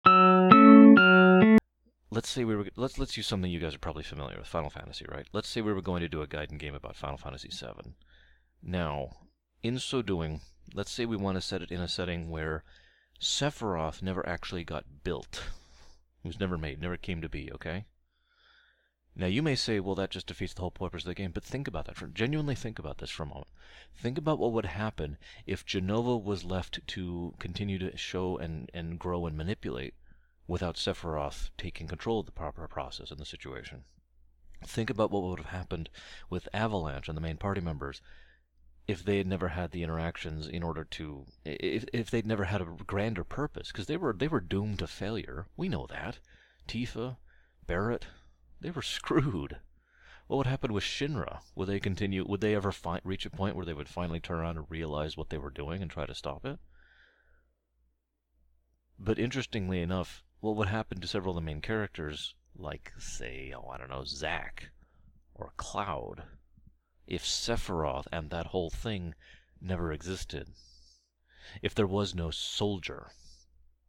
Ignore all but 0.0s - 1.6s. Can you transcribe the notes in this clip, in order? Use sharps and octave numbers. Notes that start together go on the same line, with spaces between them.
F#3 E6
A3 C#4 E6
F#3 F6
A3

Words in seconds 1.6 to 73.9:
let's say we were let's let's use something you guys are probably familiar with, Final Fantasy, right? Let's say we were going to do a Gaiden game about Final Fantasy VII. Now, in so doing, let's say we want to set it in a setting where Sephiroth never actually got built. It was never made, never came to be, okay? Now you may say, well, that just defeats the whole purpose of the game, but think about that. For, genuinely think about this for a moment. Think about what would happen if Jenova was left to continue to show and, and grow and manipulate without Sephiroth taking control of the proper process in the situation. Think about what would have happened with Avalanche and the main party members if they had never had the interactions in order to if if they'd never had a grander purpose because they were they were doomed to failure. We know that. Tifa, Barret, they were screwed. What would happen with Shinra? Would they continue? Would they ever fi- reach a point where they would finally turn around and realize what they were doing and try to stop it? But interestingly enough, what would happen to several of the main characters, like say, oh I don't know, Zack or Cloud, if Sephiroth and that whole thing never existed? If there was no soldier?